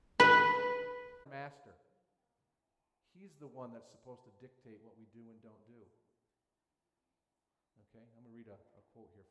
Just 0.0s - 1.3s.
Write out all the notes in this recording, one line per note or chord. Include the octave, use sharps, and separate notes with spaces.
B4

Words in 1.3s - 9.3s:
master. He's the one that's supposed to dictate what we do and don't do. Okay? I'm going to read a, a quote here